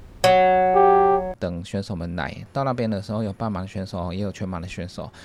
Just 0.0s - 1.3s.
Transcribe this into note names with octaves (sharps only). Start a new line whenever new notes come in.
F#3
G4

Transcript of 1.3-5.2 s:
等选手们来到那边的时候，有半马的选手，也有全马的选手。